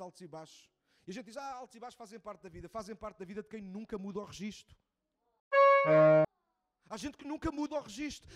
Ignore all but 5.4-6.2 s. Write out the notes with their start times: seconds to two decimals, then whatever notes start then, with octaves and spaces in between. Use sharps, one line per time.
5.52 C#5
5.86 D#3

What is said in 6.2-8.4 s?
Há gente que nunca muda o registro.